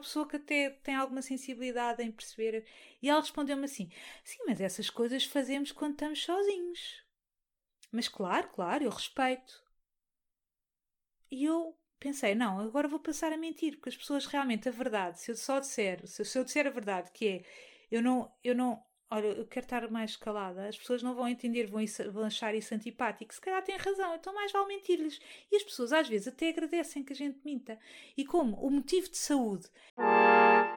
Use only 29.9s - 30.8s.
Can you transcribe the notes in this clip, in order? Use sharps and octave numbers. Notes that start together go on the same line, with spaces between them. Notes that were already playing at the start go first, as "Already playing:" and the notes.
G3 A#3 F4 G#4 A5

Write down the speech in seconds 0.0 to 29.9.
pessoa que até tem alguma sensibilidade em perceber. E ela respondeu-me assim: Sim, mas essas coisas fazemos quando estamos sozinhos. Mas claro, claro, eu respeito. E eu pensei: Não, agora vou passar a mentir, porque as pessoas realmente, a verdade, se eu só disser, se eu disser a verdade, que é eu não, eu não, olha, eu quero estar mais calada, as pessoas não vão entender, vão, vão achar isso antipático. Se calhar têm razão, então mais vale mentir-lhes. E as pessoas às vezes até agradecem que a gente minta. E como o motivo de saúde